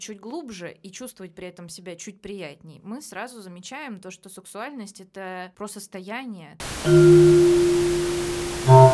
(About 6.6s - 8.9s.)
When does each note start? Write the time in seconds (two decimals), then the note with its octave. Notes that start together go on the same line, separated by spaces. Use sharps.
6.85 D#3 F4
8.67 C3 G4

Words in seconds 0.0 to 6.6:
чуть глубже и чувствовать при этом себя чуть приятней, мы сразу замечаем то, что сексуальность это про состояние